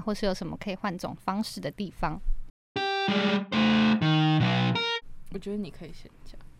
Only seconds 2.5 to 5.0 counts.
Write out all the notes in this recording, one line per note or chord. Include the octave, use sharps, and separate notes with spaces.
G4
G3 G#3
A3 C5
D#3
B2 F#3
A#4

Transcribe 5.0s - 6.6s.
我觉得你可以先讲。